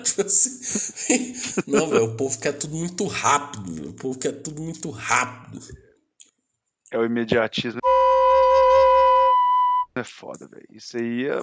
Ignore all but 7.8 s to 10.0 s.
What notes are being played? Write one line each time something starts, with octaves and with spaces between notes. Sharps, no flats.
C5 B5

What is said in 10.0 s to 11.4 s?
é foda, velho. Isso aí é.